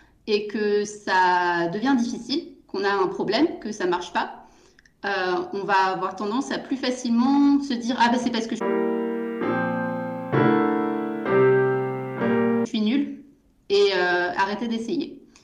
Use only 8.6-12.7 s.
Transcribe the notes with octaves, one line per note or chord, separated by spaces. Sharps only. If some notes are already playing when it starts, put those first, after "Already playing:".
Already playing: G3 A#3 E4
A#2 F3 C4
D3 A3 E4 A#4
C3 G3 C4 G4 C5
A#2 G3 A#3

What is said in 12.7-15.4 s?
suis nulle et euh, arrêter d'essayer.